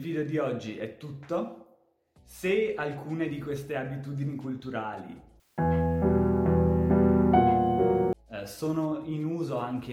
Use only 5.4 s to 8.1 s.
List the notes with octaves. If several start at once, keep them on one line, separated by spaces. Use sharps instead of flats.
E2 G#5
B2 G3
E2
B2 G3
A#2 F#5
F#3 A#3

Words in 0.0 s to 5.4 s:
video di oggi è tutto. Se alcune di queste abitudini culturali